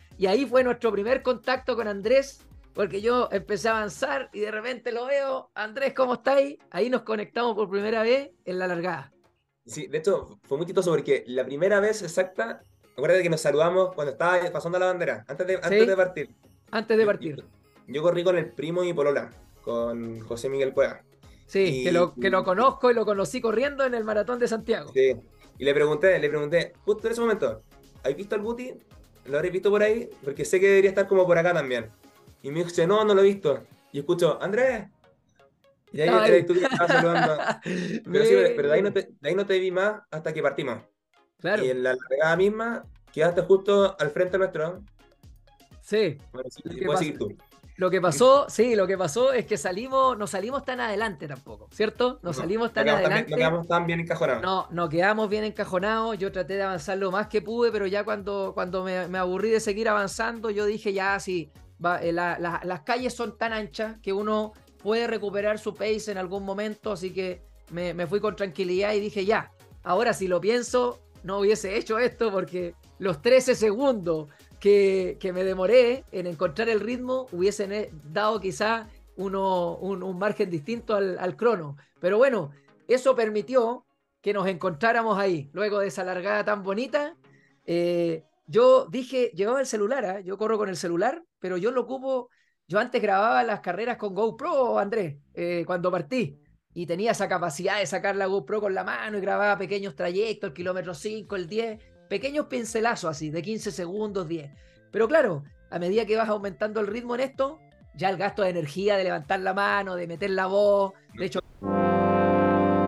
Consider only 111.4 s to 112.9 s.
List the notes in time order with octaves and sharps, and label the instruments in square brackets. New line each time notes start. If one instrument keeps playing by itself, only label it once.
[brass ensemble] G2 D3 F3 C4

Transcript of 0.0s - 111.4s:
Y ahí fue nuestro primer contacto con Andrés, porque yo empecé a avanzar y de repente lo veo, Andrés, ¿cómo estáis? Ahí nos conectamos por primera vez en la largada. Sí, de hecho fue muy chistoso porque la primera vez exacta, acuérdate que nos saludamos cuando estaba pasando la bandera, antes de, antes de partir. Antes de partir. Yo, corrí con el primo y Polola, con José Miguel Cueva. Sí, que, lo, que lo conozco y lo conocí corriendo en el maratón de Santiago. Sí, y le pregunté, le pregunté, justo en ese momento, ¿has visto al Buti? ¿Lo habréis visto por ahí? Porque sé que debería estar como por acá también. Y me dice, no, no lo he visto. Y escucho, Andrés. Y ahí, ahí. tú estabas saludando. pero, sí, pero de, ahí no te, de ahí no te vi más hasta que partimos. Claro. Y en la largada misma quedaste justo al frente nuestro. Sí. Lo que pasó, sí, lo que pasó es que salimos, no salimos tan adelante tampoco, ¿cierto? No, salimos tan adelante. no quedamos tan bien encajonados. No, no quedamos bien encajonados. Yo traté de avanzar lo más que pude, pero ya cuando, cuando me, aburrí de seguir avanzando, yo dije ya, sí, eh, las calles son tan anchas que uno puede recuperar su pace en algún momento, así que me, me fui con tranquilidad y dije ya, ahora si lo pienso, no hubiese hecho esto porque los 13 segundos que, me demoré en encontrar el ritmo hubiesen eh, dado quizá uno, un, margen distinto al, crono. Pero bueno, eso permitió que nos encontráramos ahí, luego de esa largada tan bonita. Eh, yo dije, llevaba el celular, ¿ah? yo corro con el celular, pero yo lo ocupo, yo antes grababa las carreras con GoPro, Andrés, eh, cuando partí, y tenía esa capacidad de sacar la GoPro con la mano y grababa pequeños trayectos, el kilómetro 5, el 10, pequeños pincelazos así, de 15 segundos, 10. Pero claro, a medida que vas aumentando el ritmo en esto, ya el gasto de energía, de levantar la mano, de meter la voz, de hecho